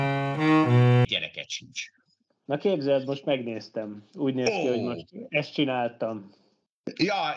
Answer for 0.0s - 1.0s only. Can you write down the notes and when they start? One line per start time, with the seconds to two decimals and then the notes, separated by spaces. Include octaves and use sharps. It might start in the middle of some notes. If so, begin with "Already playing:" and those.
Already playing: C#3
0.39 D#3
0.68 B2